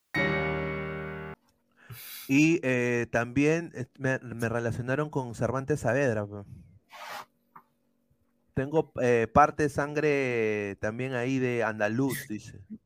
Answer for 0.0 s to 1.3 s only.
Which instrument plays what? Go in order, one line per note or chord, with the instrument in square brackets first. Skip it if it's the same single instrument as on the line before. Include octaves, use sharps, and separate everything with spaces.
[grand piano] D#2 D#3 G3 C#4 A#6 C#7